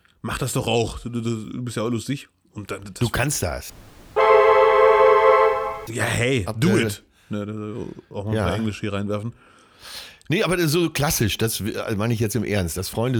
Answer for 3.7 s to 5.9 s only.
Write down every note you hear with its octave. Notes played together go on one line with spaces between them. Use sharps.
G#4 A4 C5 E5 C6 C#6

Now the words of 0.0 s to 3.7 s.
mach das doch auch. Du, du, du bist ja auch lustig. Und dann, das, Du kannst das.